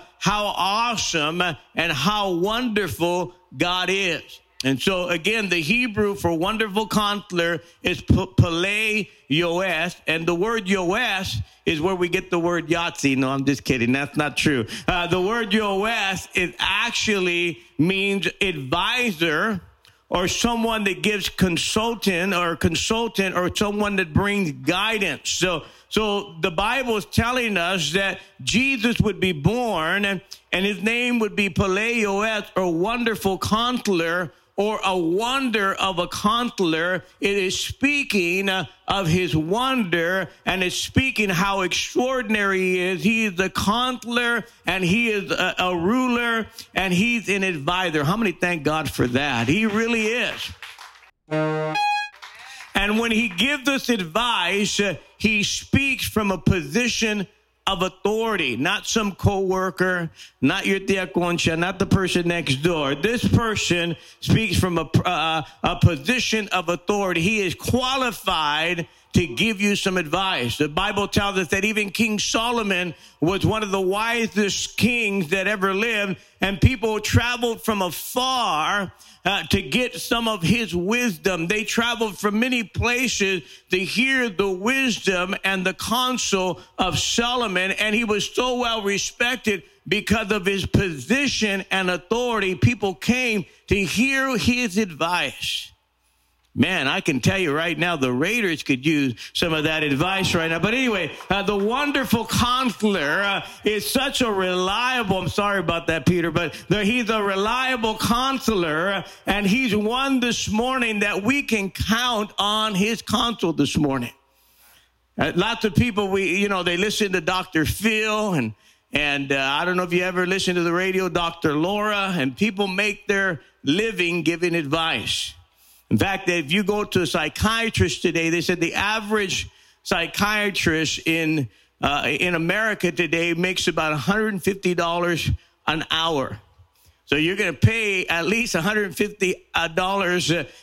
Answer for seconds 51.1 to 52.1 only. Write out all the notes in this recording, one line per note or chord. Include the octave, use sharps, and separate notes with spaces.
D#3
G#5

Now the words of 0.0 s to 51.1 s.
how awesome and how wonderful God is. And so again, the Hebrew for wonderful counselor is Pele Yoetz, and the word Yoetz is where we get the word Yahtzee. No, I'm just kidding. That's not true. Uh, the word Yoetz it actually means advisor or someone that gives consultant or consultant or someone that brings guidance. So, so the Bible is telling us that Jesus would be born and, and his name would be Peleoet or wonderful counselor or a wonder of a counselor. It is speaking uh, of his wonder and it's speaking how extraordinary he is. He is the counselor and he is a, a ruler and he's an advisor. How many thank God for that? He really is.